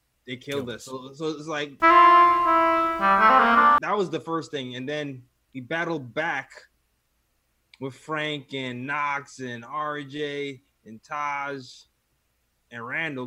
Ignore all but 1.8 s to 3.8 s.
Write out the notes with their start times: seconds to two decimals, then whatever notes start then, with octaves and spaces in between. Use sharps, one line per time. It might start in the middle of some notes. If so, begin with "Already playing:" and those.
1.82 E4
1.91 F4
2.46 E4
3.01 G3
3.19 A3
3.29 C4
3.39 A#3
3.56 D4